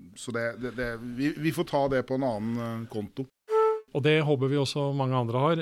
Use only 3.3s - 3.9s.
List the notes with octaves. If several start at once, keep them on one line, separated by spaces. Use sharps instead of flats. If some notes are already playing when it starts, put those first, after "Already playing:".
A4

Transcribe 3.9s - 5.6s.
Og det håper vi også mange andre har.